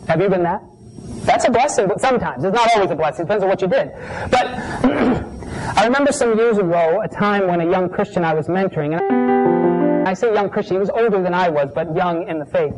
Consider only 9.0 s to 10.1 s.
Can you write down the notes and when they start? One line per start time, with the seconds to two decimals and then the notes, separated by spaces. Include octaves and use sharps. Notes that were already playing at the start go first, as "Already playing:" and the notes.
Already playing: G4
9.10 B3
9.28 G4
9.45 F3
9.64 F3
9.80 D4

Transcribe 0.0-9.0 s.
Have you been that? That's a blessing, but sometimes. It's not always a blessing. It depends on what you did. But I remember some years ago a time when a young Christian I was mentoring, and